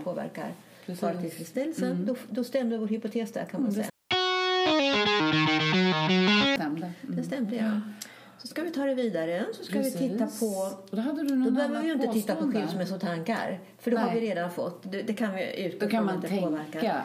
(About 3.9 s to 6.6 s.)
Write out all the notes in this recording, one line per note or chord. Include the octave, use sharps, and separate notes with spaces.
F#4
D#4
C#4
G#3
G#3
D#3
D#3
D#3
D#3
F#3
D#3
F#3
G#3
C#4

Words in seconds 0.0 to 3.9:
det påverkar Precis. Mm. partillfredsställelsen. Då, då stämde vår hypotes där kan man Mm, det säga.